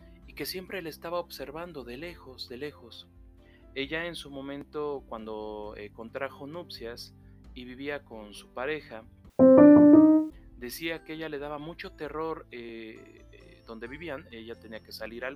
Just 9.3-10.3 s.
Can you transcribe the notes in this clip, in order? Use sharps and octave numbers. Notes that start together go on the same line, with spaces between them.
C4
D4
D4
D#4